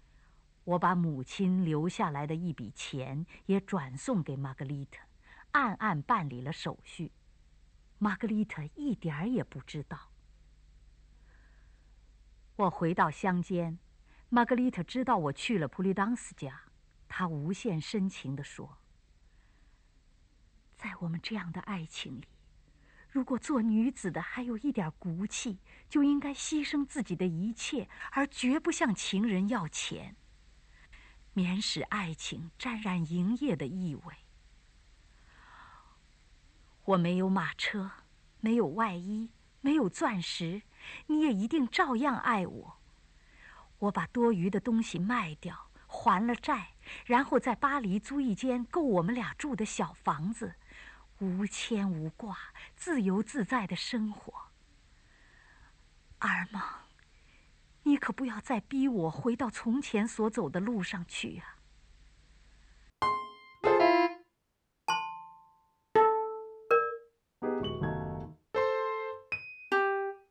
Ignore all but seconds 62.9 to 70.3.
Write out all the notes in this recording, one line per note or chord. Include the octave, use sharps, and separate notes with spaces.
C6
F4 G#4 A4 C5
E4 F4 E5
A5 C6
A4
A#4 D5
B3 D#4 G4 G#4 B4
D1 G#3 C#6 F#7
F#1 D#2 B2 A3 D#4 G#6
A4 C5 C6
D#7
G4